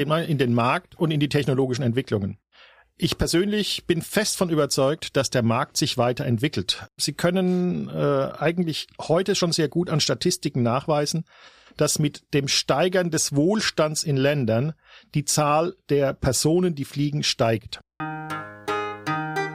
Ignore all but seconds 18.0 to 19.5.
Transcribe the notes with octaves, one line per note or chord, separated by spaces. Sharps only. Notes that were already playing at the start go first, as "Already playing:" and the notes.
Already playing: D#3
G#2
G#2 G#4
D#3
G4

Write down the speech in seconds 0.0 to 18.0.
Themen, in den Markt und in die technologischen Entwicklungen. Ich persönlich bin fest von überzeugt, dass der Markt sich weiterentwickelt. Sie können äh, eigentlich heute schon sehr gut an Statistiken nachweisen, dass mit dem Steigern des Wohlstands in Ländern die Zahl der Personen, die fliegen, steigt.